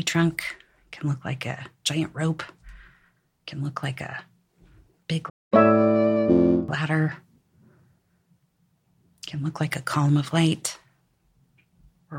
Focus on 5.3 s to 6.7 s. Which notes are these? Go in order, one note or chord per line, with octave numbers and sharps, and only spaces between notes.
A2 C#5 D5 E5
F2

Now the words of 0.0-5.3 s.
trunk, it can look like a giant rope, it can look like a big